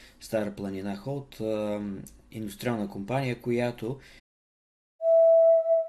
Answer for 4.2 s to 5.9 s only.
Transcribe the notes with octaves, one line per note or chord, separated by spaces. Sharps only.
E5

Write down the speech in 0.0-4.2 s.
Стара планина Холд, индустриална компания, която